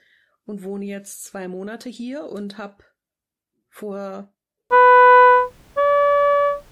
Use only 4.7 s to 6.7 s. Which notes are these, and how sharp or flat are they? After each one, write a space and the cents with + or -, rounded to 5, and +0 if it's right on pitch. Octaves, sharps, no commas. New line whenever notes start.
B4 +10
D5 -40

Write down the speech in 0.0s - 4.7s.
und wohne jetzt zwei Monate hier und habe vor